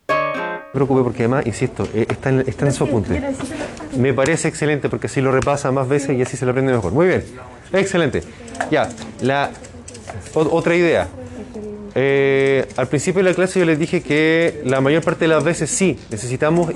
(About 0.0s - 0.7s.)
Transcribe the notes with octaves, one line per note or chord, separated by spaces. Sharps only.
D3 C#5 D#5
F3 G#3 C4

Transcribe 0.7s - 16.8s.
preocupe porque además, insisto, eh, está en, está en su apunte. Me parece excelente porque así lo repasa más veces y así se lo aprende mejor. Muy bien, excelente. Ya, la otra idea. Eh, al principio de la clase yo les dije que la mayor parte de las veces sí, necesitamos